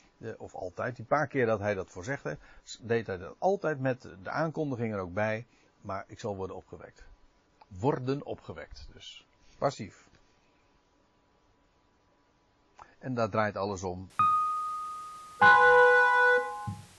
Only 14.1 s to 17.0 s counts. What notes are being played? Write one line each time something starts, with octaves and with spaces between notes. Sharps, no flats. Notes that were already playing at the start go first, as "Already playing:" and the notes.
D#6
B4 G#5 C6 F#6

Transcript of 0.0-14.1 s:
of altijd, die paar keer dat hij dat voorzegde. Deed hij dat altijd met de aankondiging er ook bij. Maar ik zal worden opgewekt. Worden opgewekt. Dus passief. En daar draait alles om.